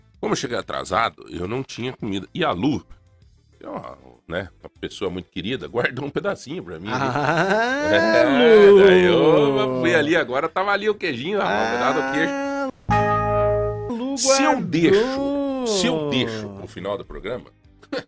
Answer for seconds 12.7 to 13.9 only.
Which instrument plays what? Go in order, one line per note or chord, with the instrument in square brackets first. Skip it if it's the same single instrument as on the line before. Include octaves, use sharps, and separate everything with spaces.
[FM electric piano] A1 G#4 D#5